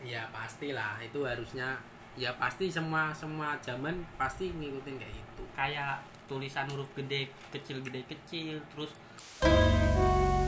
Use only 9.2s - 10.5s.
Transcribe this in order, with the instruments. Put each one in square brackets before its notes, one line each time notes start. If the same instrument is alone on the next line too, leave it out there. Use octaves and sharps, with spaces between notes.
[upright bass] F#1 C#2 [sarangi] D#4 [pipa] E4 C5
[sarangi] F#4